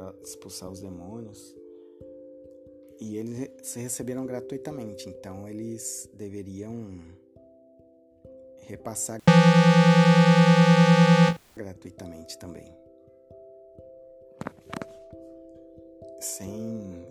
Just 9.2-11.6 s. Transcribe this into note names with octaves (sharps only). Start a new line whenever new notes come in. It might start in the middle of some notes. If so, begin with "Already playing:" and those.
E3 F3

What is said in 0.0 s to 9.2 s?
expulsar os demônios. E eles se receberam gratuitamente, então eles deveriam repassar